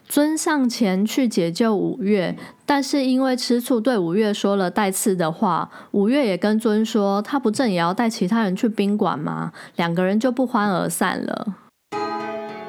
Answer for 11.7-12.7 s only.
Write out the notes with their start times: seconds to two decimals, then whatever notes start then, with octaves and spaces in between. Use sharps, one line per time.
11.92 A2 G#4
12.20 A3
12.49 F#3